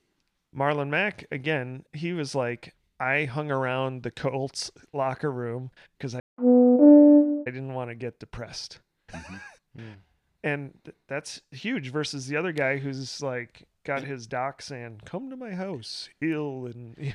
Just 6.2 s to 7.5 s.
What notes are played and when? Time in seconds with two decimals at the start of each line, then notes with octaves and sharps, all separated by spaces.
6.41 B3
6.79 D4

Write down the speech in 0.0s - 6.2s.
Marlon Mack again, he was like I hung around the Colts locker room because I